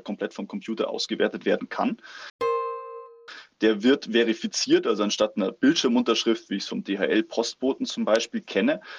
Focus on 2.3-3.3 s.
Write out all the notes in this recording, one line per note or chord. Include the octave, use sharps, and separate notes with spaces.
A#4 C5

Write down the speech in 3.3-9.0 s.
Der wird verifiziert, also anstatt einer Bildschirmunterschrift, wie ich es vom DHL-Postboten zum Beispiel kenne,